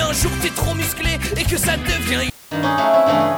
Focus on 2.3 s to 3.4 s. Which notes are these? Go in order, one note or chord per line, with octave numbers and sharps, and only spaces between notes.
G2 D#3
C#4 D#4 G4 G#4
F#3 A3 E4 F5 F#5
C4 E4
G2 C#3 E3 A3 C#4
G#4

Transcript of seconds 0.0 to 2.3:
un jour t'es trop musclé et que ça devient